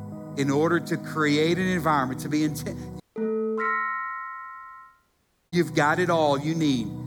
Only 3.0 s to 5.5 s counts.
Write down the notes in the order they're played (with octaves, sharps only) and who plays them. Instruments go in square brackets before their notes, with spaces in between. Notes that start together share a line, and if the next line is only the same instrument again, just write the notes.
[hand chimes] A3 A4
C6 E6 F6 A#6 B6 C#7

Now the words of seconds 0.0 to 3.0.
in order to create an environment, to be intent.